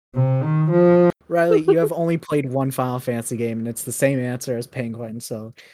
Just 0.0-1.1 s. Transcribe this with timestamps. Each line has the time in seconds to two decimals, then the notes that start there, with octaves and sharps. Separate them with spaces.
0.15 C3
0.42 D#3
0.71 F3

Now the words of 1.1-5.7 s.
Riley, you have only played one Final Fantasy game, and it's the same answer as Penguin. So,